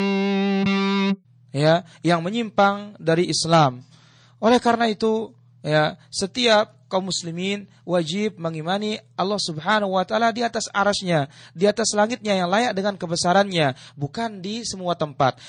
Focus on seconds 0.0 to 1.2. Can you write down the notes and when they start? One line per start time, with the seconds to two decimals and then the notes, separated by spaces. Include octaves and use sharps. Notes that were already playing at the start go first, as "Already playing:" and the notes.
Already playing: G3
0.66 G3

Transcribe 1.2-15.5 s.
ya yang menyimpang dari Islam oleh karena itu ya setiap kaum muslimin wajib mengimani Allah Subhanahu wa taala di atas arasnya, di atas langitnya yang layak dengan kebesarannya, bukan di semua tempat.